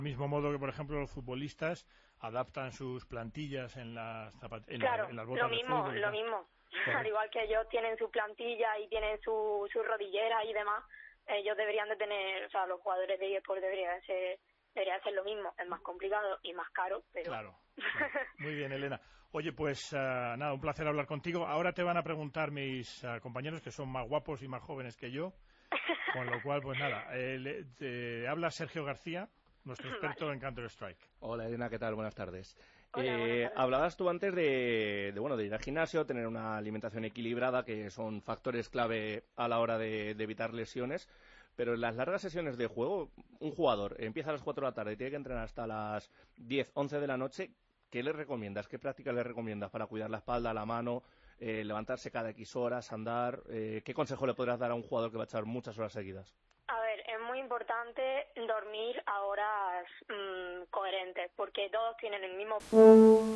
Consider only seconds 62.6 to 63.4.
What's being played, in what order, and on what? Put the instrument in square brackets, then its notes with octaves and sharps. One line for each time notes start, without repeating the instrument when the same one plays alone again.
[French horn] A3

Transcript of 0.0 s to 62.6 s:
mismo modo que, por ejemplo, los futbolistas adaptan sus plantillas en las, en la- Claro, en las botas lo de mismo, fútbol y lo mismo. Al igual que ellos tienen su plantilla y tienen su, su rodillera y demás, ellos deberían de tener, o sea, los jugadores de eSports deberían ser, debería ser lo mismo. Es más complicado y más caro, pero... Claro. Muy bien, Elena. Oye, pues ah, nada, un placer hablar contigo. Ahora te van a preguntar mis ah, compañeros, que son más guapos y más jóvenes que yo, con lo cual, pues nada, eh, le- te habla Sergio García, nuestro experto en Counter-Strike. Hola Elena, ¿qué tal? Buenas tardes. Hola, Eh, hablabas tú antes de, de, bueno, de ir al gimnasio, tener una alimentación equilibrada, que son factores clave a la hora de, de evitar lesiones. Pero en las largas sesiones de juego, un jugador empieza a las 4 de la tarde y tiene que entrenar hasta las 10, 11 de la noche. ¿Qué le recomiendas? ¿Qué prácticas le recomiendas para cuidar la espalda, la mano, eh, levantarse cada X horas, andar? Eh, ¿Qué consejo le podrás dar a un jugador que va a echar muchas horas seguidas? A ver, es muy importante dormir a horas mm, coherentes, porque todos tienen el mismo